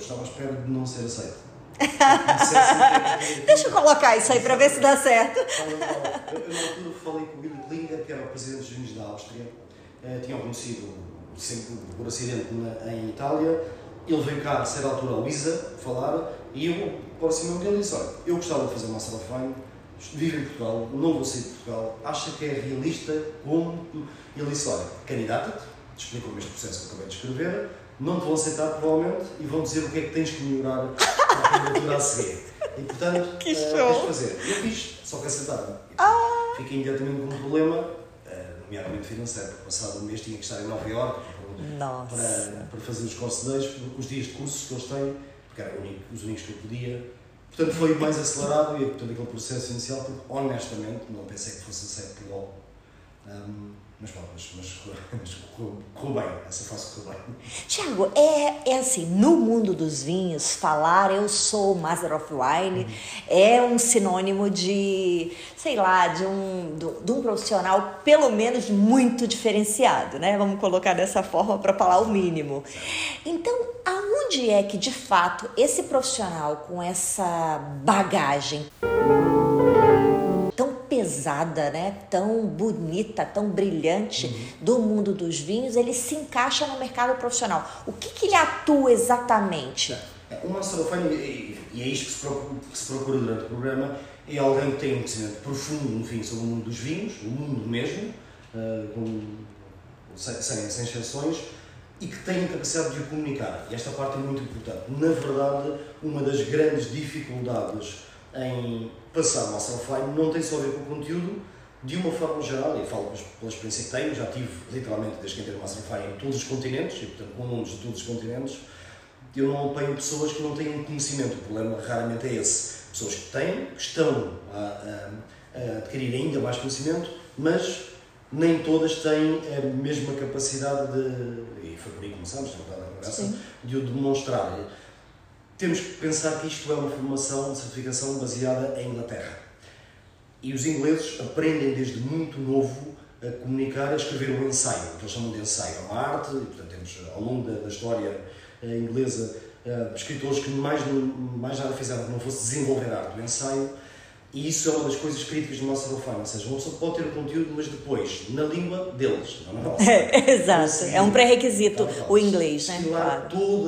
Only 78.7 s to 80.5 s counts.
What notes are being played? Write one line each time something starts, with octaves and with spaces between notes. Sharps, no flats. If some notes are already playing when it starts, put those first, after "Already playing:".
G3 A#4
C#3 A4
G#4
E3 A4
C#3
G3
B4
A#4
C#3 A4
G#4
A3 G4
D3
F#3